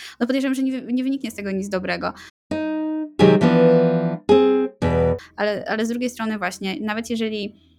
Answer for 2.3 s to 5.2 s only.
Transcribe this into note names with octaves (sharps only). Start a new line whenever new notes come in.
D#4
C3 D#3 F#3 G#3 G4 G#4
E3 F3 B3 D4
C4 G#4
E2 B2